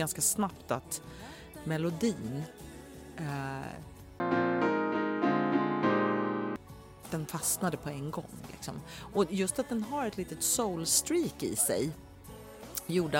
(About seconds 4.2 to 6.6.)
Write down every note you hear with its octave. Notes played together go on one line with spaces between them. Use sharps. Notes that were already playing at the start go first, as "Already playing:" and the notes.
Already playing: A#2 F3 C4 F4
A#2 F3 C4 F4
G#3 D#4 A#4
G#3 D#4 A#4
D3 G#3 C4 F4
D3 G#3 C4 F4
A#2 G#3 D#4 G4 C5